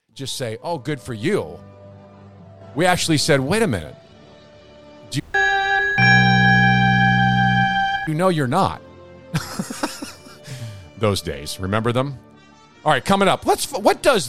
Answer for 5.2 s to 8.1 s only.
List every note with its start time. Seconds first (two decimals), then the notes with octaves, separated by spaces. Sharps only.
5.34 G4 G#6
5.98 B1 G5 G#6 D7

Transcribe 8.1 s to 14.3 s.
you know you're not? Those days, remember them? All right, coming up. Let's. What does